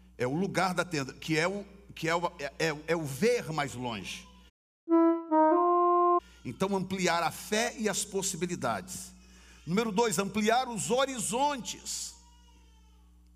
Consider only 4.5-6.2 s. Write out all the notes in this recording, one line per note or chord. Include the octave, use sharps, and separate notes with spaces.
E4
D#4
F4